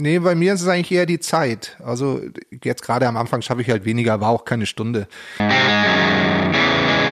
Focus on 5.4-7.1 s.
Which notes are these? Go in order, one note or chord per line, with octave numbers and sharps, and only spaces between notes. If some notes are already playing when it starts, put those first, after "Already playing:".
Already playing: G#2
C3 C4
G#3
F#2 D#3
E2 C#3 E3
G#3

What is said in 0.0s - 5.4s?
Nee, bei mir ist es eigentlich eher die Zeit. Also jetzt gerade am Anfang schaffe ich halt weniger, aber auch keine Stunde.